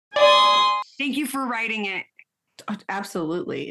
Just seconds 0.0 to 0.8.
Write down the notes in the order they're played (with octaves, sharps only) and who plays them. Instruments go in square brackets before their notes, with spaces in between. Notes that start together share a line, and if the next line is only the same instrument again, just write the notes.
[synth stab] D5 [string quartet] G#5 C6 D#6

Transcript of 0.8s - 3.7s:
Thank you for writing it. Oh, Absolutely.